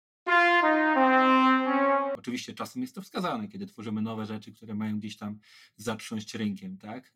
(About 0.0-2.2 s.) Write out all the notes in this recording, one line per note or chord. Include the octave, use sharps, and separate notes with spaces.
F4
D#4
C4
C#4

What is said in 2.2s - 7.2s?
Oczywiście czasem jest to wskazane, kiedy tworzymy nowe rzeczy, które mają gdzieś tam zatrząść rynkiem, tak?